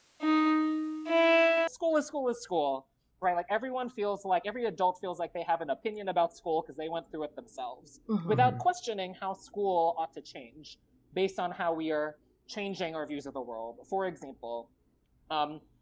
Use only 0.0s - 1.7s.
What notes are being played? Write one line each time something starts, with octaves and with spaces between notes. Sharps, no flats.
D#4
E4